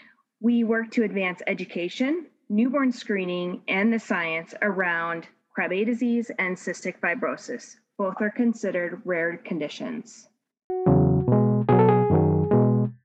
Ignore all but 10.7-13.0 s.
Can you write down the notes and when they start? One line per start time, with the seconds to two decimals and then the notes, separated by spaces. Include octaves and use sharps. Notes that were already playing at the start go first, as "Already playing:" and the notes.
Already playing: F#4
10.86 E2 C#3 F#3
11.28 B2 G#3
11.69 B2 F#3 G#4
11.79 A4
11.89 G#4
12.10 F#2 D#3 F#3
12.51 B2 G#3